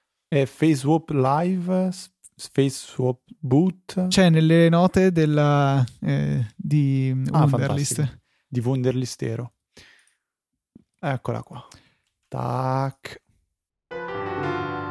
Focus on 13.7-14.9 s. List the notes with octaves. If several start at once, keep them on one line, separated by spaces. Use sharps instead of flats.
F3 B4
G4
G2
F#4
D3
F4
G2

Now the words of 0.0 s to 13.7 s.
È FaceSwap Live, FaceSwap Boot. C'è nelle note della, eh, di Ah, Wunderlist. fantastico. Di Wunderlistero. Eccola qua. Tac.